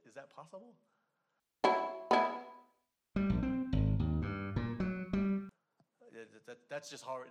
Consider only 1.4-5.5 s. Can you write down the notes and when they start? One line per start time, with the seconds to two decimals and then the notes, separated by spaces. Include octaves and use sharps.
1.64 F#3 E4
2.11 B3 E4
3.16 G3
3.30 A#1
3.43 C4
3.73 G#1
4.00 D#2
4.22 G2
4.56 A#2
4.80 F#3
5.13 G3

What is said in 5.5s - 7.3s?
That, that, that's just hard.